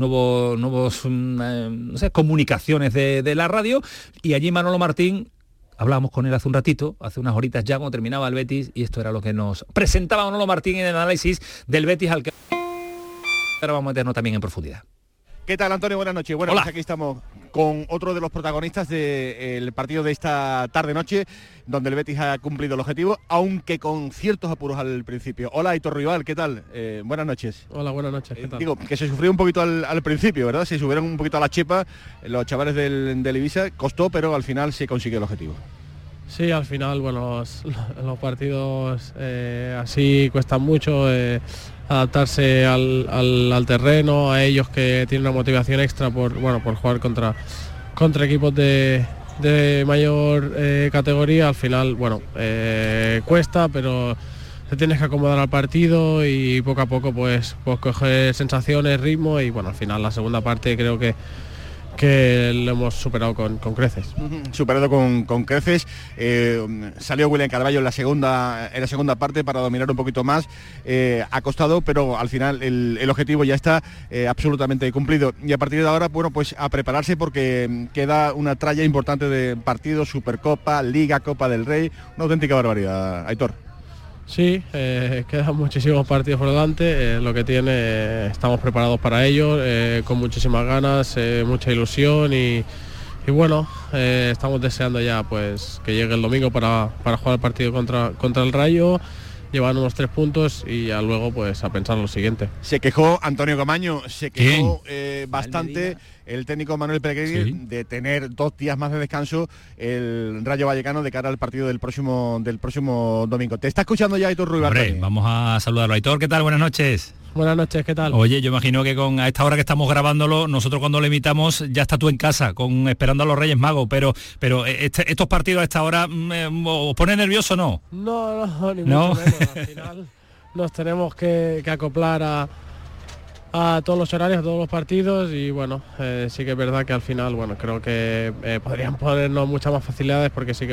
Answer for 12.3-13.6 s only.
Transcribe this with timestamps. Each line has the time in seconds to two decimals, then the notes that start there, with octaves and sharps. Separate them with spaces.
12.52 F4
13.25 D6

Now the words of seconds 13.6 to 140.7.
ahora vamos a meternos también en profundidad. ¿Qué tal, Antonio? Buenas noches. Bueno, pues aquí estamos con otro de los protagonistas del partido de esta tarde-noche, donde el Betis ha cumplido el objetivo, aunque con ciertos apuros al principio. Hola, Aitor Rival, ¿qué tal? Eh, buenas noches. Hola, buenas noches. ¿qué tal? Digo, que se sufrió un poquito al, al principio, ¿verdad? Se subieron un poquito a la chepa los chavales del, del Ibiza, costó, pero al final se consiguió el objetivo. Sí, al final, bueno, los, los partidos eh, así cuestan mucho. eh, adaptarse al, al- terreno, a ellos que tienen una motivación extra por, bueno, por jugar contra, contra equipos de, de mayor eh, categoría, al final, bueno, eh, cuesta, pero te tienes que acomodar al partido y poco a poco pues, pues coger sensaciones, ritmo y bueno, al final la segunda parte creo que, que lo hemos superado con, con creces. superado con, con creces. Eh, salió William Carballo en la segunda en la segunda parte para dominar un poquito más. Eh, ha costado, pero al final el, el objetivo ya está eh, absolutamente cumplido. Y a partir de ahora, bueno, pues a prepararse porque mm, queda una tralla importante de partidos, Supercopa, Liga, Copa del Rey. Una auténtica barbaridad, Aitor. Sí, eh, quedan muchísimos partidos por delante, eh, lo que tiene, eh, estamos preparados para ello, eh, con muchísimas ganas, eh, mucha ilusión y, y bueno, eh, estamos deseando ya pues que llegue el domingo para, para jugar el partido contra, contra el Rayo, llevar unos tres puntos y ya luego pues a pensar lo siguiente. Se quejó Antonio Camaño, se quejó eh, bastante el técnico Manuel Pellegrini de tener dos días más de descanso el Rayo Vallecano de cara al partido del próximo del próximo domingo. Te está escuchando ya Aitor Ruiz Hombre, vamos a saludarlo. Aitor, ¿qué tal? Buenas noches. Buenas noches, ¿qué tal? Oye, yo imagino que con a esta hora que estamos grabándolo, nosotros cuando lo imitamos ya está tú en casa, con esperando a los Reyes Magos, pero pero este- estos partidos a esta hora mm, eh, os pone nervioso o no? No, no, ni No. mucho menos. Al final nos tenemos que, que acoplar a, a todos los horarios, a todos los partidos y bueno, eh, sí que es verdad que al final, bueno, creo que eh, podrían ponernos muchas más facilidades porque sí que